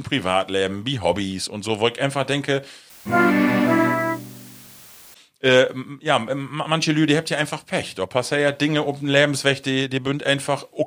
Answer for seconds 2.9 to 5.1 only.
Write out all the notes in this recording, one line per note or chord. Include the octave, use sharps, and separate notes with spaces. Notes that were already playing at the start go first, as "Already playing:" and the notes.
B2 G3 B3 D4 F4
E4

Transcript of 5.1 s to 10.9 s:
äh, ja, manche Leute, die habt ja einfach Pech. Da passieren ja Dinge um den Lebensweg, die, die bünd einfach